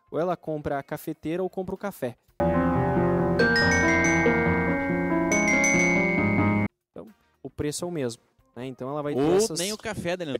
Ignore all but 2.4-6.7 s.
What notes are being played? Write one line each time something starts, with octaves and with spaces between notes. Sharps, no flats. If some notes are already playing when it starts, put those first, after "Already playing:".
Already playing: E2 F3
C4
C3
F3
E2
A#3 G6
A#6
F2
C#7
E4
C7
E3 C#7
A#3
F2
C#4
F3
E4
G#3 C#7
C7
C#4
C#7
F3
C#7
G3
G#2
G#2